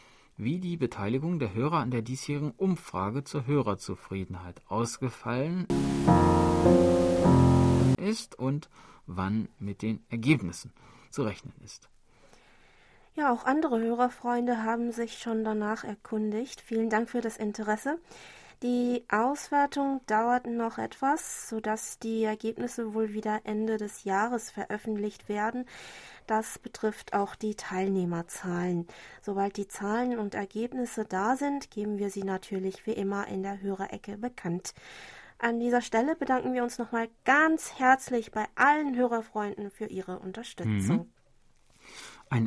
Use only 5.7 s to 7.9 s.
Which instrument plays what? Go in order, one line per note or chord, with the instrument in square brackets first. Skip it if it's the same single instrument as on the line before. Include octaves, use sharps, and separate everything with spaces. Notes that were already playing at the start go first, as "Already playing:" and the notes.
Already playing: [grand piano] C#2 C#3 F3
F2 D#3 A#3 F4
F#2 F3 C4
F1 F2 C3
C3 F#3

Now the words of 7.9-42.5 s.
ist und wann mit den Ergebnissen zu rechnen ist. Ja, auch andere Hörerfreunde haben sich schon danach erkundigt. Vielen Dank für das Interesse. Die Auswertung dauert noch etwas, sodass die Ergebnisse wohl wieder Ende des Jahres veröffentlicht werden. Das betrifft auch die Teilnehmerzahlen. Sobald die Zahlen und Ergebnisse da sind, geben wir sie natürlich wie immer in der Hörerecke bekannt. An dieser Stelle bedanken wir uns nochmal ganz herzlich bei allen Hörerfreunden für ihre Unterstützung. Mhm. Einen